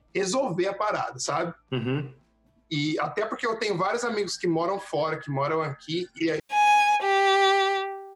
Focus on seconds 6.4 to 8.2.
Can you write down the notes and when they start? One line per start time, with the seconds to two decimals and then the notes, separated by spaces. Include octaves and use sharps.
6.52 G#5
7.02 G4